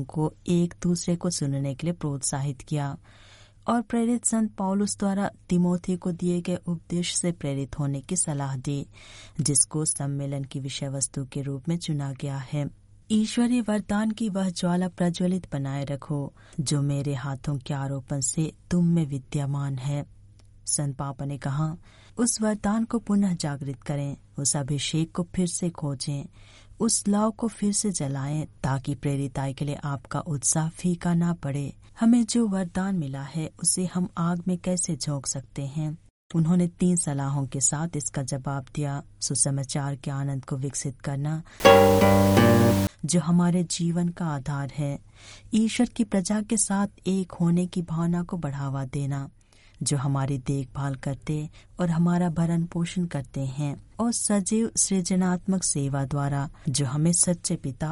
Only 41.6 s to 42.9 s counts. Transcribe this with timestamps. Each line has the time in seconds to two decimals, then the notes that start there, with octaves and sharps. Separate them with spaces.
41.65 G2 A#4 C#5
42.01 G2
42.37 A#2